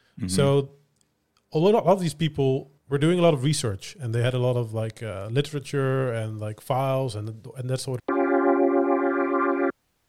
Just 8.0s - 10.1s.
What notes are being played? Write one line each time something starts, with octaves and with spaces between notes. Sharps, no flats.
C#4 F4 G4